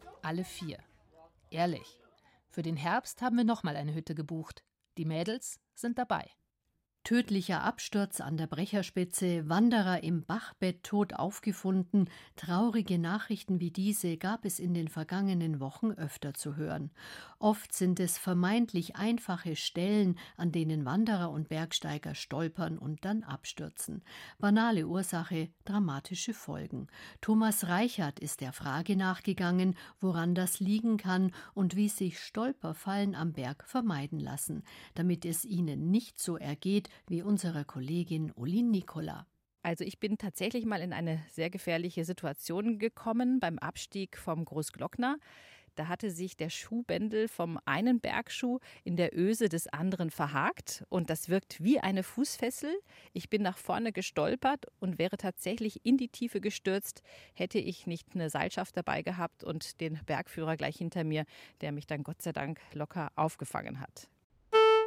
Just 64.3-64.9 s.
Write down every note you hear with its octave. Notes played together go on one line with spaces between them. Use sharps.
A4